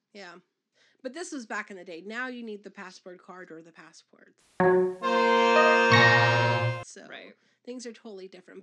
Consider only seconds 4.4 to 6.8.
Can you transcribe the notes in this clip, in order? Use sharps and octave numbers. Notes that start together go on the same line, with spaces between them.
F#3
A#3 F4 C5
D#5
A#2 G#5 C#6 A#6